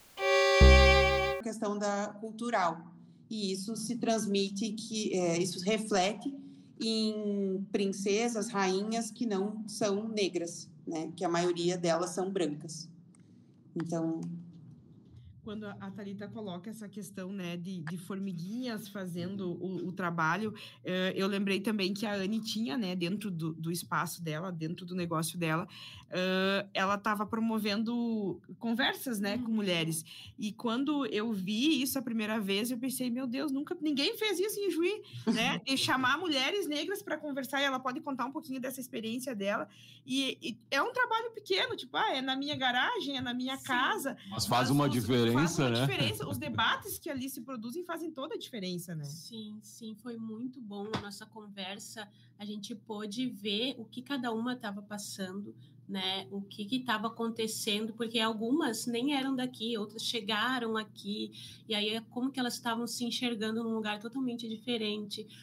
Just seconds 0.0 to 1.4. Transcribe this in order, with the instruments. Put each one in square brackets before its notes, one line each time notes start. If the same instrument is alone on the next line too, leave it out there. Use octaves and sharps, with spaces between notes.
[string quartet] G4 C#5
[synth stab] C2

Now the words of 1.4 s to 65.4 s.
questão da cultural. E isso se transmite, que é, isso reflete em princesas, rainhas que não são negras, né? Que a maioria delas são brancas. Então, quando a Thalita coloca essa questão né, de, de formiguinhas fazendo o, o trabalho, uh, eu lembrei também que a Anne tinha, né, dentro do, do espaço dela, dentro do negócio dela, uh, ela estava promovendo conversas né, com mulheres. E quando eu vi isso a primeira vez, eu pensei, meu Deus, nunca ninguém fez isso em Juí, né? E chamar mulheres negras para conversar, e ela pode contar um pouquinho dessa experiência dela. E, e, é um trabalho pequeno, tipo, ah, é na minha garagem, é na minha Sim. casa. Mas faz mas uma diferença diferença, faz né? diferença. Os debates que ali se produzem fazem toda a diferença, né? Sim, sim, foi muito bom a nossa conversa. A gente pôde ver o que cada uma estava passando, né? O que estava acontecendo, porque algumas nem eram daqui, outras chegaram aqui, e aí é como que elas estavam se enxergando num lugar totalmente diferente,